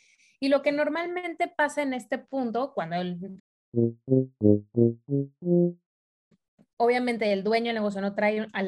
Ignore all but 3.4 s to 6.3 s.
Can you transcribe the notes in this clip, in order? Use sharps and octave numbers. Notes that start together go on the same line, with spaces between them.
A#2
C3
G#2
A#2
C#3
F3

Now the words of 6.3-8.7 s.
obviamente el dueño del negocio no trae